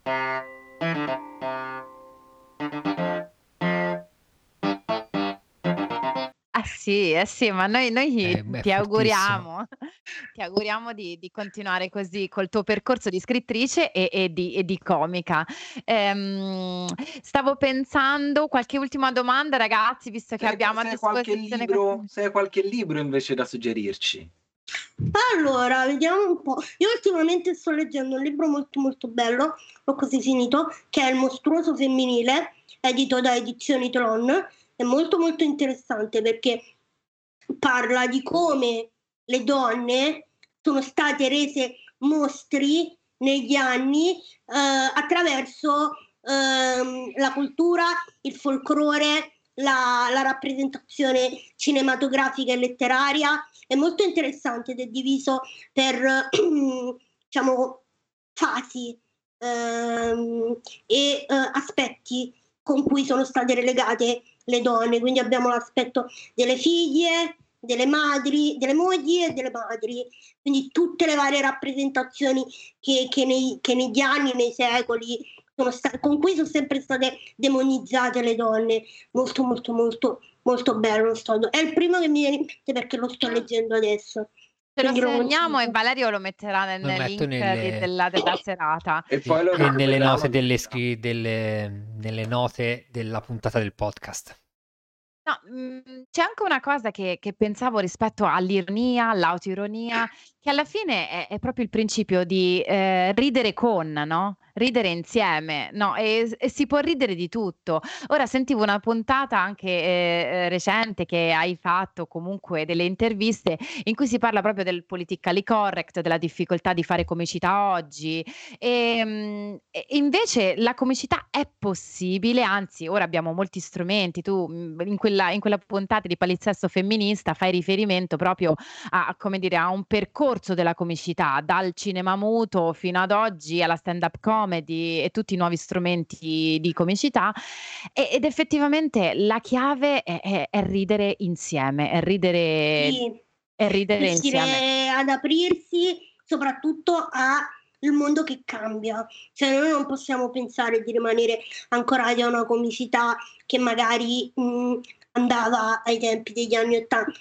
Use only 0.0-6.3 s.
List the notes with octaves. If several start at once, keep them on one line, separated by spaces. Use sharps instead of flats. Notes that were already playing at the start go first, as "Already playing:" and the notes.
C3
E3
D3
C3
C3
D3
D3
G2 G3
F2 F3
F2 F3
G2 G3
A2 A3
G2 G3
F2 F3
G2 G3
A#2 A#3
C3 C4
C3 C4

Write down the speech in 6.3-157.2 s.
Eh sì, eh sì, ma noi, noi eh, ti auguriamo, ti auguriamo di, di, continuare così col tuo percorso di scrittrice e, e, di, e di, comica. Ehm, stavo pensando, qualche ultima domanda ragazzi, visto che se, abbiamo a disposizione... Qualche libro, qualche... Se hai qualche libro invece da suggerirci. Allora, vediamo un po'. Io ultimamente sto leggendo un libro molto molto bello, ho così finito, che è Il mostruoso femminile, edito da Edizioni Tron è molto molto interessante perché parla di come le donne sono state rese mostri negli anni eh, attraverso eh, la cultura, il folklore, la, la, rappresentazione cinematografica e letteraria. È molto interessante ed è diviso per diciamo, fasi ehm, e eh, aspetti con cui sono state relegate le donne, quindi abbiamo l'aspetto delle figlie, delle madri, delle mogli e delle madri, quindi tutte le varie rappresentazioni che, che, nei, che negli anni, nei secoli, sta- con cui sono sempre state demonizzate le donne. Molto, molto, molto, molto bello. È il primo che mi viene in mente perché lo sto leggendo adesso. Ce lo segniamo e Valerio lo metterà nel lo link nelle... della, della, serata. E poi lo e nelle note, delle, delle, nelle note della puntata del podcast. No, mhmm, c'è anche una cosa che che pensavo rispetto all'ironia, all'autoironia, che alla fine è è proprio il principio di, ehm, ridere con, no, ridere insieme, no, e e si può ridere di tutto. Ora sentivo una puntata anche, ehm, recente che hai fatto, comunque delle interviste, in cui si parla proprio del politically correct, della difficoltà di fare comicità oggi, ehm, e invece la comicità è possibile, anzi ora abbiamo molti strumenti. Tu, mhmm, in quella in quella puntata di Palinsesto femminista fai riferimento proprio a come dire, a un percorso della comicità, dal cinema muto fino ad oggi alla stand up comedy e tutti i nuovi strumenti di comicità e ed effettivamente la chiave è è è ridere insieme, è ridere Sì. è ridere insieme. Ad aprirsi soprattutto a il mondo che cambia. Cioè noi non possiamo pensare di rimanere ancorati a una comicità che magari, mhmm, andava ai tempi degli anni '80.